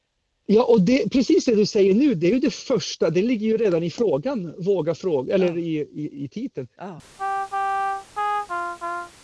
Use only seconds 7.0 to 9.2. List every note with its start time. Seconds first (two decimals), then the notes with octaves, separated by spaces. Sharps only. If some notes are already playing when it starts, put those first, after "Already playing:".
7.20 G4
7.53 G4
8.17 G#4
8.50 F4
8.82 F4